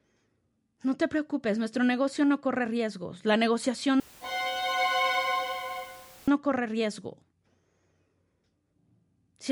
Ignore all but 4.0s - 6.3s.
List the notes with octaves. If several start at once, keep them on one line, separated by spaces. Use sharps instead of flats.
C5 F#5 C6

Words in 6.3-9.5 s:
no corre riesgo. Si